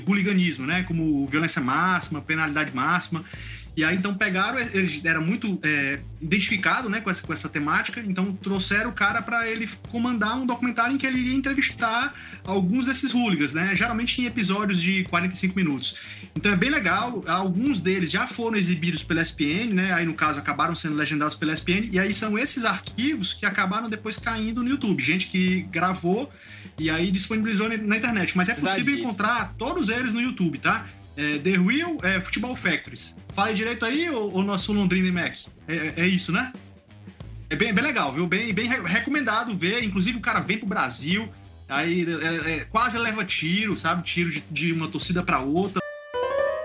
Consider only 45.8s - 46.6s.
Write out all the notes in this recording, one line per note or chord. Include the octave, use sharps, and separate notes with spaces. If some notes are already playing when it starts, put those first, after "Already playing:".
Already playing: D5
B4
C5
C#5
D5
D#5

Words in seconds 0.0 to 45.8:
hooliganismo, né, como violência máxima, penalidade máxima. E aí então pegaram, ele era muito é, identificado né, com, essa, com essa temática, então trouxeram o cara para ele comandar um documentário em que ele iria entrevistar alguns desses hooligans, né? Geralmente em episódios de 45 minutos. Então é bem legal, alguns deles já foram exibidos pela SPN, né? Aí no caso acabaram sendo legendados pela SPN, e aí são esses arquivos que acabaram depois caindo no YouTube. Gente que gravou e aí disponibilizou na internet. Mas é possível encontrar todos eles no YouTube, tá? É, The Real é, Football Factories. Fale direito aí, o, nosso Londrina e Mac? É, é, é, isso, né? É bem, bem legal, viu? Bem, bem recomendado ver. Inclusive, o cara vem pro Brasil, aí é, é, quase leva tiro, sabe? Tiro de, de uma torcida para outra,